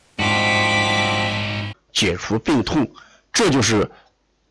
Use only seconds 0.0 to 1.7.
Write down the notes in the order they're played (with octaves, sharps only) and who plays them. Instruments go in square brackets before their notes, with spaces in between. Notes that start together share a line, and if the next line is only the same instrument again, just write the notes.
[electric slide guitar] G#2 [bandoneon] F3 C4 D4 [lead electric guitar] D#4 F#4 [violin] D6 B6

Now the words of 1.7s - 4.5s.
解除病痛，这就是